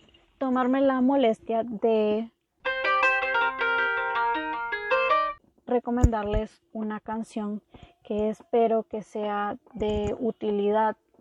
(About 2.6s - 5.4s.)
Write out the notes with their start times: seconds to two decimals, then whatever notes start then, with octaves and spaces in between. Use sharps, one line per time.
2.65 C4 C5
2.84 G4 D5
3.03 G4 C5
3.22 C4 C5
3.34 A#4
3.41 C4
3.59 G4 A#4
3.78 G4
3.97 C4
4.15 A#3
4.34 D#4
4.53 A#3
4.72 G#4
4.90 A#3 C5
5.09 D#4 D5